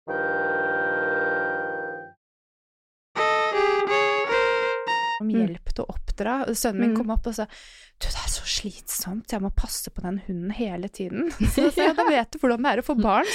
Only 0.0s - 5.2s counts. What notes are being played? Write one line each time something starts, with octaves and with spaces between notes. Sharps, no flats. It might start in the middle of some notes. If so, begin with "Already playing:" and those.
G2 D#3 F3 A#4 G5
A4 D#5
G4 G#4
G#4 C#5
A#4 C5
A#5